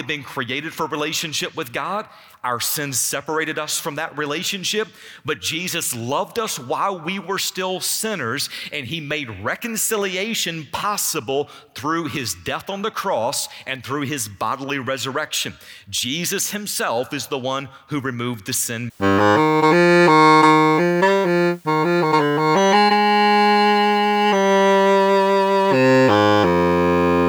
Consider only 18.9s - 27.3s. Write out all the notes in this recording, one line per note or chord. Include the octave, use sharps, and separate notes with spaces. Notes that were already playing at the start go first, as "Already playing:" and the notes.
G2
G#2
D#3
D#3
F3
D#3
D#3
F3
G3
F3
D#3
F3
D#3
D#3
D3
D#3
G3
G#3
G#3
G3
C3
G#2
F2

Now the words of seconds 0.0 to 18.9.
have been created for relationship with God. Our sins separated us from that relationship, but Jesus loved us while we were still sinners, and He made reconciliation possible through His death on the cross and through His bodily resurrection. Jesus Himself is the one who removed the sin